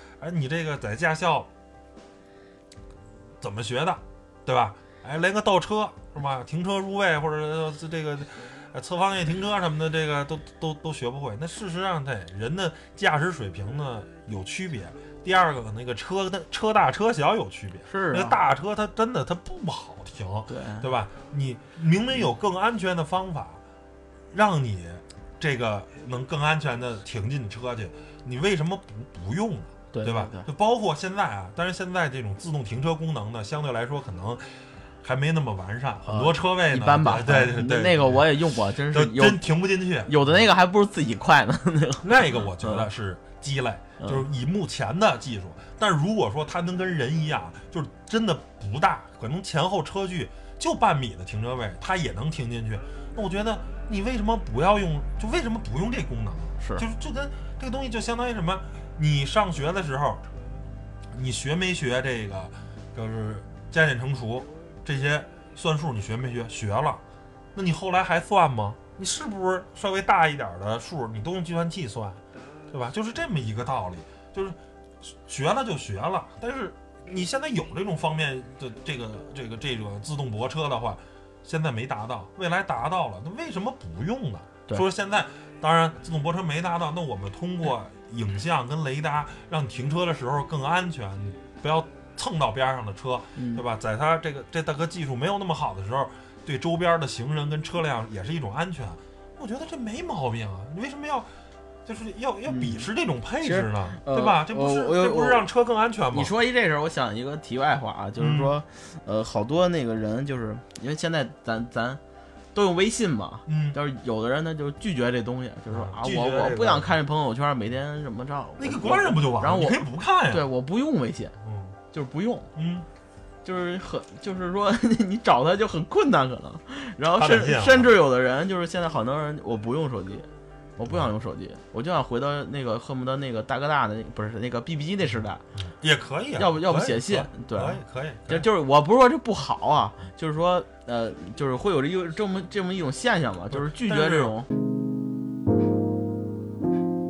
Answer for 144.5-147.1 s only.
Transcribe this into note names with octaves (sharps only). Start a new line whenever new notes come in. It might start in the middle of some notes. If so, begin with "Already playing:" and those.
Already playing: C3 D#3 G#3
G#2 F3 A#3 D#4 G#4
F3 C4 D#4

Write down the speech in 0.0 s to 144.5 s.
哎，你这个在驾校怎么学的，对吧？哎，连个倒车是吧？停车入位或者呃这个呃侧方位停车什么的，这个都都都学不会。那事实上，对人的驾驶水平呢有区别。第二个，那个车的车大车小有区别。是啊，那大车它真的它不好停，对对吧？你明明有更安全的方法，让你这个能更安全的停进车去，你为什么不不用呢？对吧？就包括现在啊，但是现在这种自动停车功能呢，相对来说可能还没那么完善，很多车位呢啊一般吧，对对对，那个我也用过，真是有真停不进去。有的那个还不如自己快呢， 那个那个我觉得是鸡肋，嗯就是以目前的技术，但是如果说它能跟人一样，就是真的不大，可能前后车距就半米的停车位，它也能停进去。那我觉得你为什么不要用？就为什么不用这功能？是就是就跟这个东西就相当于什么？你上学的时候，你学没学这个？就是加减乘除这些算术，你学没学？学了。那你后来还算吗？你是不是稍微大一点的数，你都用计算器算，对吧？就是这么一个道理，就是学了就学了。但是你现在有这种方面的这个这个这个自动泊车的话，现在没达到，未来达到了，那为什么不用呢？说现在当然自动泊车没达到，那我们通过影像跟雷达，让你停车的时候更安全，你不要蹭到边上的车，嗯对吧？在它这个这大哥技术没有那么好的时候，对周边的行人跟车辆也是一种安全。我觉得这没毛病啊，你为什么要就是要要鄙视这种配置呢？呃对吧？这不是这不是让车更安全吗？你说一这事儿，我想一个题外话啊，就是说，嗯呃，好多那个人就是因为现在咱咱都用微信嘛，嗯，但是有的人呢就拒绝这东西，就是说啊，我我不想看这朋友圈，每天什么着，那个关上不就完了？然后我你可以不看呀。对，我不用微信，嗯就是不用，嗯，就是很就是说你找他就很困难可能，然后甚甚至有的人就是现在好多人我不用手机。我不想用手机，我就想回到那个恨不得那个大哥大的那不是那个 BB 机那时代，也可以啊，要不要不写信对。可以可以，就就是我不是说这不好啊，就是说呃，就是会有这一这么这么一种现象吧，就是拒绝这种。